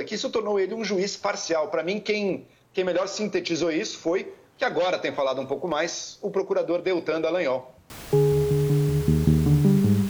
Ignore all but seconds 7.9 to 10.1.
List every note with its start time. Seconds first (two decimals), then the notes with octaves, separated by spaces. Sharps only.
8.13 D3 G#4
8.32 D#2
8.50 D3
8.70 D3
8.89 D#2
9.08 D#2
9.27 D#2
9.46 D3
9.65 G3
9.84 G#2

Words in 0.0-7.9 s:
que isso tornou ele um juiz parcial. Para mim, quem, quem melhor sintetizou isso foi, que agora tem falado um pouco mais, o procurador Deltan Dallagnol.